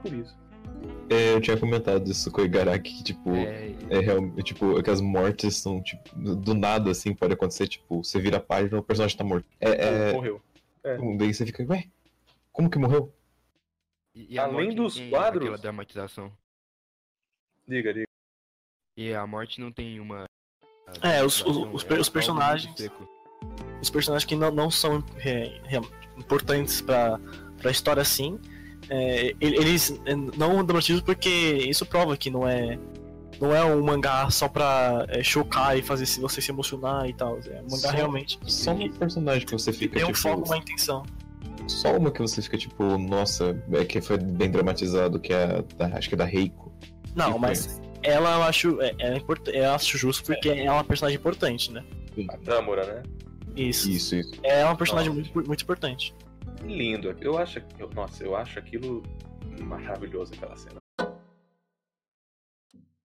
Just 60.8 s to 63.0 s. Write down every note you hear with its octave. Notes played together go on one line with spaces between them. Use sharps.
F3 G#3 D4 B4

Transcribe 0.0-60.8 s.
por isso. É, eu tinha comentado isso com o Igaraki, que, tipo, É, é realmente, tipo, que as mortes são, tipo, do nada, assim, pode acontecer, tipo, você vira a página e o personagem tá morto. É, é, Morreu. daí você fica, ué, como que morreu? e, e Além morte dos tem quadros- Aquela dramatização. Diga, diga. E a morte não tem uma. É, os- os- os é personagens-. Os personagens que não, não são é, é, importantes pra, pra história assim, é, ele- eles é, não dramatizam porque isso prova que não é. Não é um mangá só pra é, chocar e fazer se- você se emocionar e tal. É um mangá Só- realmente. Só um personagem que você fica, tem um tipo, foco, uma intenção. só uma que você fica, tipo, nossa, é que foi bem dramatizado, que é, a da, acho que é da Reiko. Não, Que mas ela eu acho. É, é import- eu acho justo porque é uma personagem importante, né? A Tamura, né? Isso. Isso, isso. É uma personagem Nossa. muito, muito importante. Lindo. Eu acho, eu, nossa, eu acho aquilo maravilhoso aquela cena,